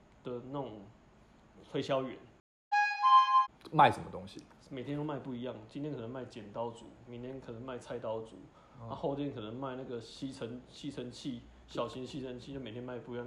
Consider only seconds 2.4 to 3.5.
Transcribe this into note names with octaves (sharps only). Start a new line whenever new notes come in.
G#5
C6